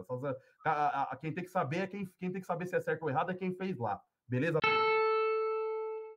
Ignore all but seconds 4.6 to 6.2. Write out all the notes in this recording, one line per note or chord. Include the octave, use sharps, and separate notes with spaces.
A4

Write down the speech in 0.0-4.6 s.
Essas, a, a, a, quem tem que saber é quem, quem tem que saber se é certo ou errado é quem fez lá, beleza?